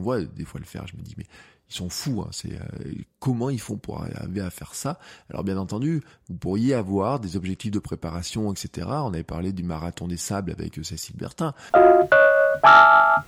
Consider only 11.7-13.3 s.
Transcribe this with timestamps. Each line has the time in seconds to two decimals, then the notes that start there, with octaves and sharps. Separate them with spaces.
11.74 F4 F#4 D#5 F5
12.12 C#5 D#5 F#6
12.64 E5 G#5 A5 D6 E6 F6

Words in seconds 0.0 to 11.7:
vois des fois le faire, je me dis mais ils sont fous. Hein, c'est euh, comment ils font pour arriver à faire ça? Alors bien entendu, vous pourriez avoir des objectifs de préparation, etc. On avait parlé du marathon des sables avec Cécile Bertin,